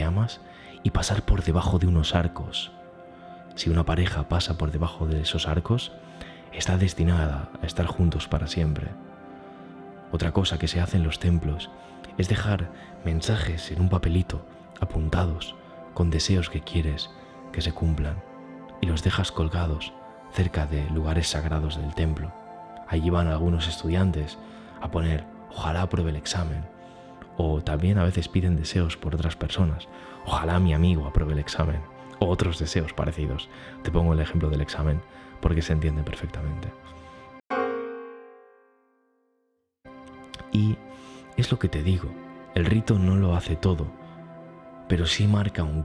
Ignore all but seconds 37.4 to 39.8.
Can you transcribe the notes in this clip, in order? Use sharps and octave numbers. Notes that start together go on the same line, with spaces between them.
A#3 C4 G#4 C5 F#5 C#6